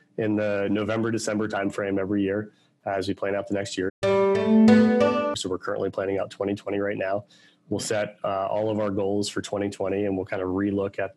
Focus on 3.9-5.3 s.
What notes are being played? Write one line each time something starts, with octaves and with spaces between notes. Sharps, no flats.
G3
A3
B3
D4